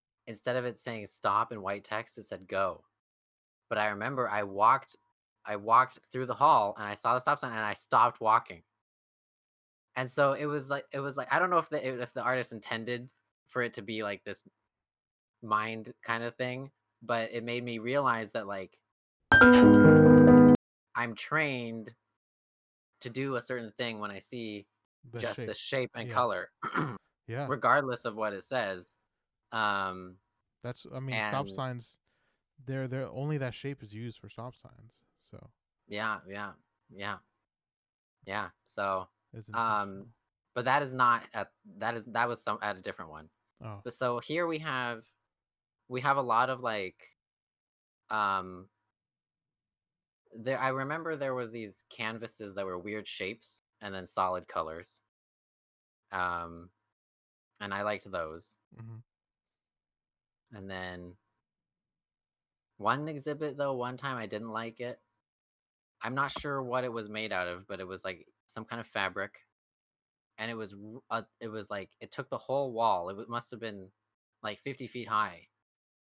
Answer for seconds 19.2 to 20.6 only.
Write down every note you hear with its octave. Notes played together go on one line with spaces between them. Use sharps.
G6
B3 F6
G#2
D#3
B3
B3